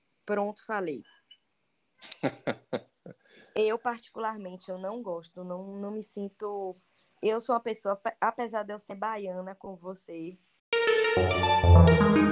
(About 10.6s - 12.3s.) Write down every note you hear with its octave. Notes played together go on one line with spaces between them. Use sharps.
A#4
A4
A#4
F#2
D5
A5
F2
E3
A#4
G#3
D#4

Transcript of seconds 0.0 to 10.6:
Pronto, falei. eu, particularmente, eu não gosto, não, não me sinto. Eu sou uma pessoa, apesar de eu ser baiana com você,